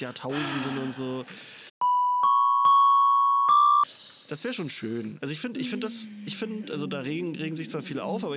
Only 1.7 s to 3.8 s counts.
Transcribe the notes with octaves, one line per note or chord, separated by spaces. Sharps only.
B5
C#6
C#6
D6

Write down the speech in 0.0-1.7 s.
Jahrtausenden und so.